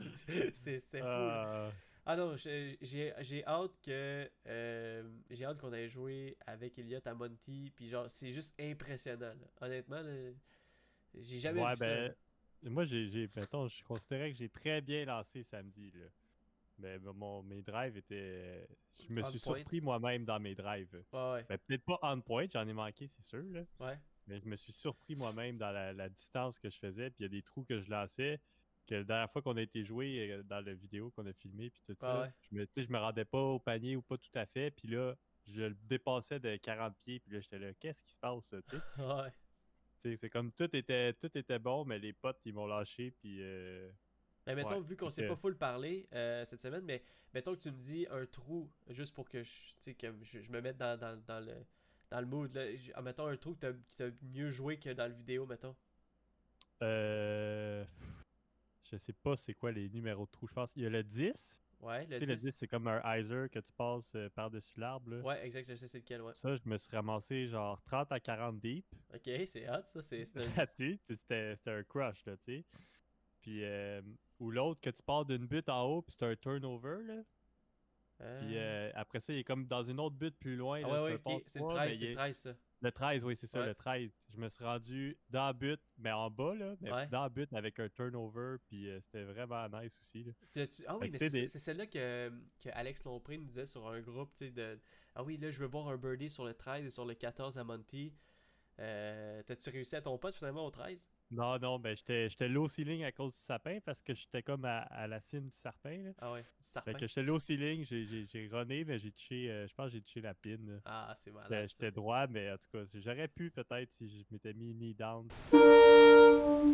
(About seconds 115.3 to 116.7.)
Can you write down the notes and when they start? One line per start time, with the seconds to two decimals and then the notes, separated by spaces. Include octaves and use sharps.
115.53 D4 A#4